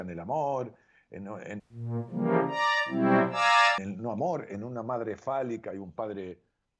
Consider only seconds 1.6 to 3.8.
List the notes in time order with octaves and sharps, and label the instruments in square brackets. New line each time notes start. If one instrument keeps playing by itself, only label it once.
[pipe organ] A#2
C#3 E3 F3 G3 A#3
D5 A#5
B2 F#3 G3 C4 E4
D5 F5 G#5 A#5 D6 E6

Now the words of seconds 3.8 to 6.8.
el no amor, en una madre fálica y un padre